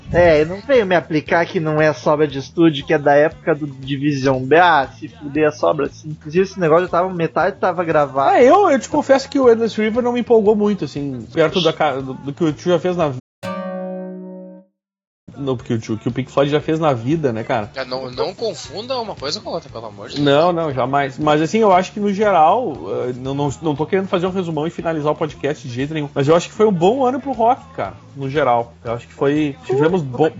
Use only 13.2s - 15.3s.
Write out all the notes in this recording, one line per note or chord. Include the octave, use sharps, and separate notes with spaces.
F#3 D#4 D5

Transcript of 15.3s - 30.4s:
Não, que o tio, que o Pink Floyd já fez na vida, né, cara? É, Não, não confunda uma coisa com outra, pelo amor de Deus. Não, não, jamais. Mas assim, eu acho que no geral, eh, não, não, não tô querendo fazer um resumão e finalizar o podcast de jeito nenhum. Mas eu acho que foi um bom ano pro rock, cara, no geral. Eu acho que foi. Tivemos bom.